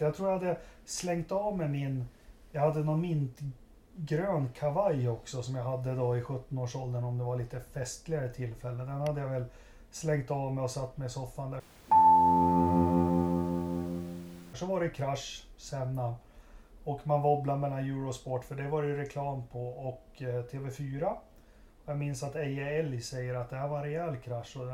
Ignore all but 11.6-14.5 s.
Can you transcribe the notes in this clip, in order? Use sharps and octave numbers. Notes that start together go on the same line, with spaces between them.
F2 A5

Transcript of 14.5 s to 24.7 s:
Så var det krasch, Senna. Och man wobblade mellan Eurosport för det var det reklam på och eh, TV4. Jag minns att Eje Elg säger att det här var en rejäl krasch och han